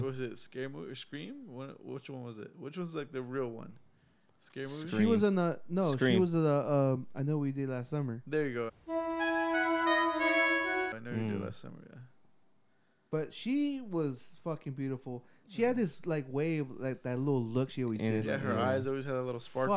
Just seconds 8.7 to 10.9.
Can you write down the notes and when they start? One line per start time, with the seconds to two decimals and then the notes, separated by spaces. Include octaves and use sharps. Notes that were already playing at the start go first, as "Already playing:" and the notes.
8.87 E4
9.20 G#5
9.54 F#5
9.86 D#5
10.11 D#4
10.19 E4 C#5
10.42 E4
10.64 F#4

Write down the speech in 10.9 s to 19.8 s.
I know you did Mm. last summer. Yeah. but she was fucking beautiful. She had this like wave, like that little look she always did. Yeah, her Yeah. eyes always had a little sparkle.